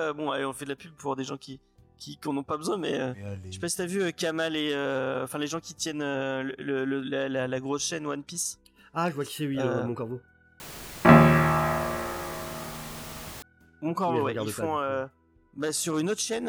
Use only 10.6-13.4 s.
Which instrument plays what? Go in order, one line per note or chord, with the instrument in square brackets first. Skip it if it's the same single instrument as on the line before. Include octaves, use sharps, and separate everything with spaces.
[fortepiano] A#1 D#2